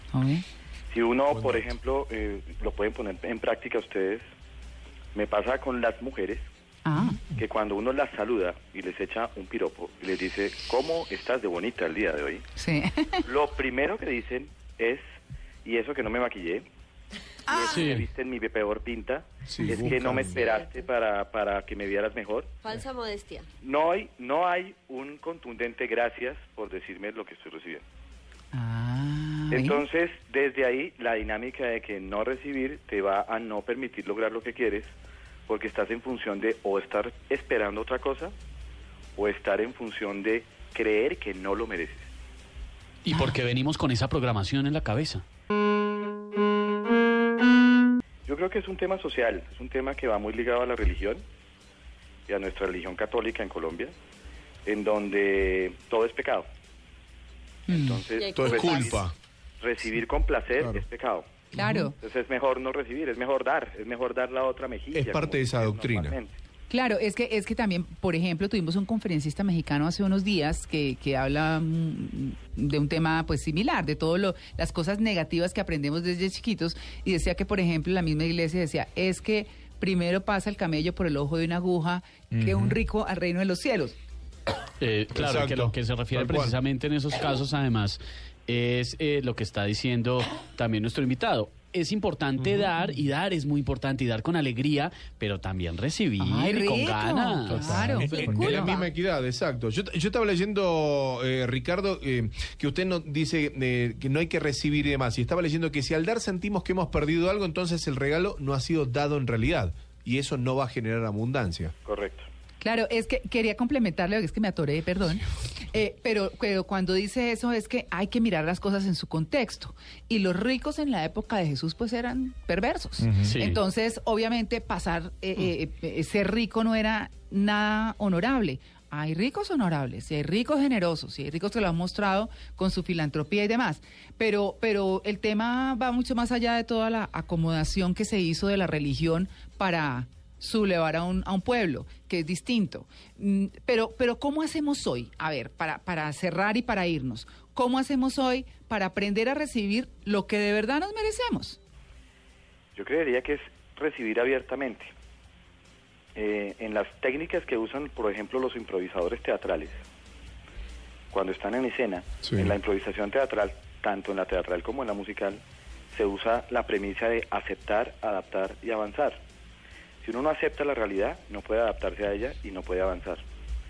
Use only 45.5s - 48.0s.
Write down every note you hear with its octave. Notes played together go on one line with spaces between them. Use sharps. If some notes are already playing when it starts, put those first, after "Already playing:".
Already playing: G#3
G#3
A#3
B3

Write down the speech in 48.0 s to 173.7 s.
Yo creo que es un tema social, es un tema que va muy ligado a la religión y a nuestra religión católica en Colombia, en donde todo es pecado. Mm, Entonces, Todo es culpas. culpa. recibir con placer Claro. es pecado. claro, Entonces es mejor no recibir, es mejor dar, es mejor dar la otra mejilla. Es parte de esa doctrina. Claro, es que, es que también, por ejemplo, tuvimos un conferencista mexicano hace unos días que, que habla mm, de un tema pues similar, de todas las cosas negativas que aprendemos desde chiquitos, y decía que, por ejemplo, la misma iglesia decía, es que primero pasa el camello por el ojo de una aguja que un rico al reino de los cielos. Eh, claro, Exacto. que lo que se refiere Tal cual. precisamente en esos casos, además, es eh, lo que está diciendo también nuestro invitado. Es importante dar y dar es muy importante y dar con alegría, pero también recibir Ay, con ganas. claro. En culpa. la misma equidad, exacto. Yo, yo estaba leyendo, eh, Ricardo, eh, que usted no, dice eh, que no hay que recibir y demás. Y estaba leyendo que si al dar sentimos que hemos perdido algo, entonces el regalo no ha sido dado en realidad. Y eso no va a generar abundancia. Correcto. Claro, es que quería complementarle, es que me atoré, perdón, Eh, pero, pero cuando dice eso es que hay que mirar las cosas en su contexto. Y los ricos en la época de Jesús pues eran perversos. Sí. Entonces, obviamente, pasar, eh, eh, eh, ser rico no era nada honorable. Hay ricos honorables, y hay ricos generosos, y hay ricos que lo han mostrado con su filantropía y demás. Pero, pero el tema va mucho más allá de toda la acomodación que se hizo de la religión para sublevar a un, a un pueblo, que es distinto. Mm, Pero, pero ¿cómo hacemos hoy? A ver, para, para cerrar y para irnos, ¿cómo hacemos hoy para aprender a recibir lo que de verdad nos merecemos? Yo creería que es recibir abiertamente. Eh, en las técnicas que usan, por ejemplo, los improvisadores teatrales, cuando están en escena, Sí. en la improvisación teatral, tanto en la teatral como en la musical, se usa la premisa de aceptar, adaptar y avanzar. Si uno no acepta la realidad, no puede adaptarse a ella y no puede avanzar.